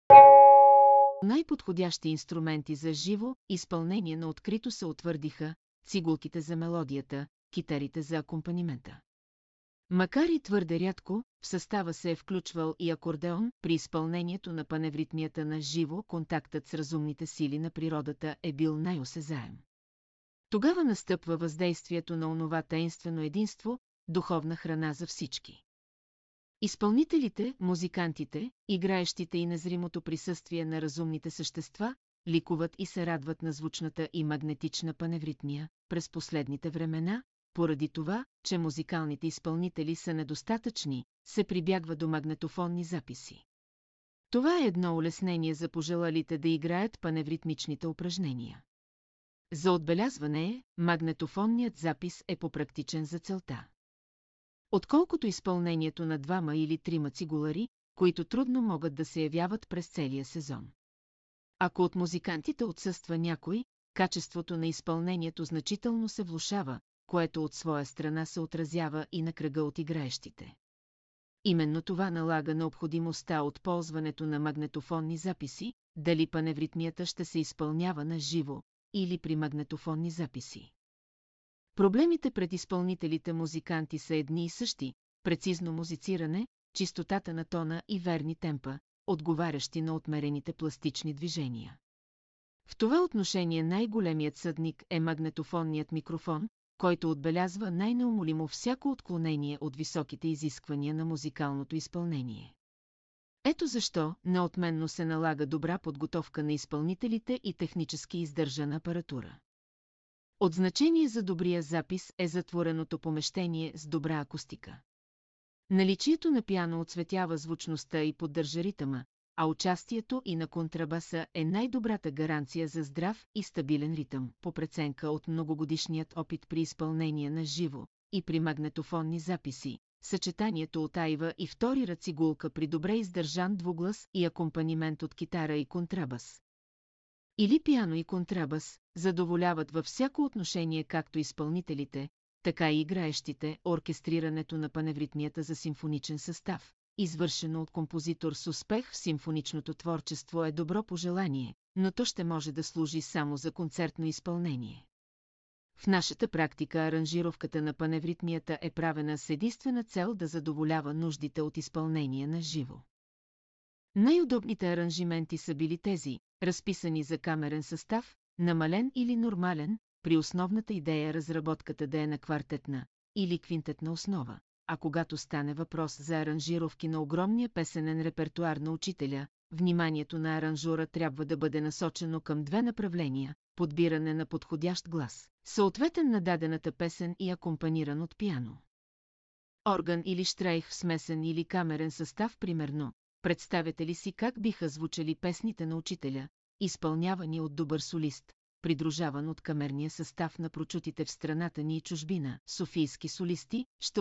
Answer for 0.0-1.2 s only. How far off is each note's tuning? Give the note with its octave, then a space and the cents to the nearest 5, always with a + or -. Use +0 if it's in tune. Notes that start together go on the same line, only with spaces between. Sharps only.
G#4 +0 C#5 +0 G#5 +0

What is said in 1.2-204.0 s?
най-подходящи инструменти за живо изпълнение на открито се утвърдиха цигулките за мелодията, китарите за акомпанимента. Макар и твърде рядко, в състава се е включвал и акордеон, при изпълнението на паневритмията на живо контактът с разумните сили на природата е бил най-осезаем. Тогава настъпва въздействието на онова таинствено единство, духовна храна за всички. Изпълнителите, музикантите, играещите и незримото присъствие на разумните същества, ликуват и се радват на звучната и магнетична паневритмия през последните времена, поради това, че музикалните изпълнители са недостатъчни, се прибягва до магнетофонни записи. Това е едно улеснение за пожелалите да играят паневритмичните упражнения. За отбелязване е, магнетофонният запис е попрактичен за целта. Отколкото изпълнението на двама или трима цигулари, които трудно могат да се явяват през целия сезон. Ако от музикантите отсъства някой, качеството на изпълнението значително се влушава, което от своя страна се отразява и на кръга от играещите. Именно това налага необходимостта от ползването на магнетофонни записи, дали паневритмията ще се изпълнява на живо или при магнетофонни записи. Проблемите пред изпълнителите музиканти са едни и същи, прецизно музициране, чистотата на тона и верни темпа, отговарящи на отмерените пластични движения. В това отношение най-големият съдник е магнетофонният микрофон, който отбелязва най-неумолимо всяко отклонение от високите изисквания на музикалното изпълнение. Ето защо неотменно се налага добра подготовка на изпълнителите и технически издържана апаратура. От значение за добрия запис е затвореното помещение с добра акустика. Наличието на пиано отсветява звучността и поддържа ритъма, а участието и на контрабаса е най-добрата гаранция за здрав и стабилен ритъм, по преценка от многогодишният опит при изпълнение на живо и при магнетофонни записи, съчетанието от айва и втори ръцигулка при добре издържан двуглас и акомпанимент от китара и контрабас. Или пиано и контрабас задоволяват във всяко отношение както изпълнителите, така и играещите оркестрирането на паневритмията за симфоничен състав, извършено от композитор с успех в симфоничното творчество е добро пожелание, но то ще може да служи само за концертно изпълнение. В нашата практика аранжировката на паневритмията е правена с единствена цел да задоволява нуждите от изпълнение на живо. Най-удобните аранжименти са били тези, разписани за камерен състав, намален или нормален, при основната идея разработката да е на квартетна или квинтетна основа, а когато стане въпрос за аранжировки на огромния песенен репертуар на учителя, вниманието на аранжура трябва да бъде насочено към две направления– подбиране на подходящ глас, съответен на дадената песен и акомпаниран от пиано. Орган или штрейх в смесен или камерен състав, примерно, представете ли си как биха звучали песните на учителя, изпълнявани от добър солист, придружаван от камерния състав на прочутите в страната ни и чужбина, софийски солисти, ще